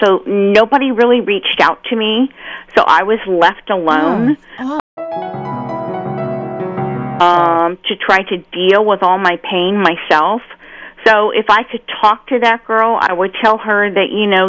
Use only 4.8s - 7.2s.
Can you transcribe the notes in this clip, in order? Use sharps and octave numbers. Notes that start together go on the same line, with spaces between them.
E4 E5
F#3 G#5
F#5
C#2
B5
B2
E4 B5
F#3
F#5
C#2
E5
B2
E4
F#3
C#2
B2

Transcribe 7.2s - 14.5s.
um, to try to deal with all my pain myself. So if I could talk to that girl, I would tell her that you know